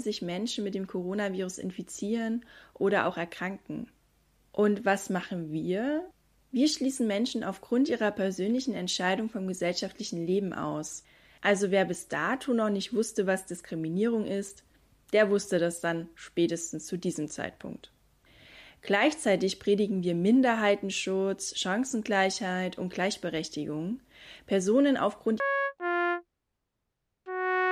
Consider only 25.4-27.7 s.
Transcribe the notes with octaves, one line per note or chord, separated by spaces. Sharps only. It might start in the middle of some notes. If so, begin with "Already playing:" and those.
Already playing: C#5
F4
F#4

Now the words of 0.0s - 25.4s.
sich Menschen mit dem Coronavirus infizieren oder auch erkranken. Und was machen wir? Wir schließen Menschen aufgrund ihrer persönlichen Entscheidung vom gesellschaftlichen Leben aus. Also wer bis dato noch nicht wusste, was Diskriminierung ist, der wusste das dann spätestens zu diesem Zeitpunkt. Gleichzeitig predigen wir Minderheitenschutz, Chancengleichheit und Gleichberechtigung. Personen aufgrund